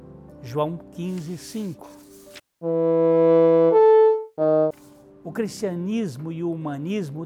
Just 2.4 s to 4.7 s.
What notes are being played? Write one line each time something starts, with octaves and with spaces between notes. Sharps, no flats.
E3
A4
D#3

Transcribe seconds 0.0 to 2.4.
João 15, 5.